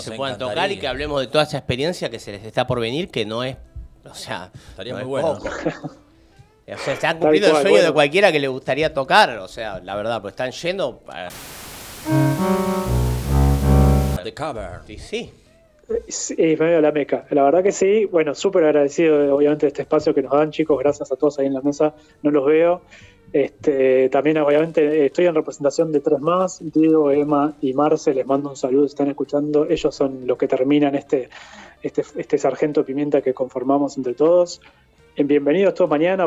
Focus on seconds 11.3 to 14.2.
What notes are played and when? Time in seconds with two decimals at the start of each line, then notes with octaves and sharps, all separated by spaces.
12.06 C#3 D#4
12.40 F#3 G3
12.86 B1
13.26 C#2
13.61 C#2 G3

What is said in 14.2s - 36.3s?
a the cover. Sí, sí. Sí, es medio la meca. La verdad que sí. Bueno, súper agradecido, de, obviamente, de este espacio que nos dan, chicos. Gracias a todos ahí en la mesa. No los veo. Este, también, obviamente, estoy en representación de tres más. Diego, Emma y Marce. Les mando un saludo están escuchando. Ellos son los que terminan este, este, este sargento pimienta que conformamos entre todos. En bienvenidos todos mañana.